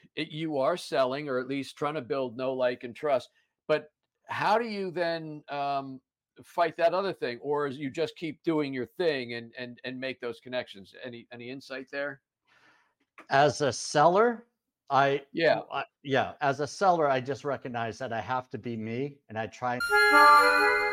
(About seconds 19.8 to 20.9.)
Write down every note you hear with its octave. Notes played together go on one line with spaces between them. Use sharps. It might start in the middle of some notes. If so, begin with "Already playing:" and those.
Already playing: F6
G#4
D4
B4
G#4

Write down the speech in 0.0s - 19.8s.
it, you are selling or at least trying to build know, like, and trust. But how do you then um, fight that other thing, or is you just keep doing your thing and and and make those connections? Any any insight there? As a seller, I yeah I, yeah. As a seller, I just recognize that I have to be me, and I try